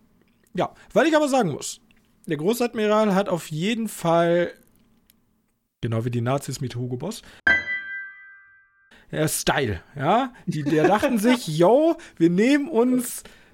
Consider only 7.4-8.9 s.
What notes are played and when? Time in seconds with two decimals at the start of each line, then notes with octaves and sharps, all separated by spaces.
7.47 G6 B6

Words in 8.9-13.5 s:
äh, Style, ja. Die, der dachten sich, yo, wir nehmen uns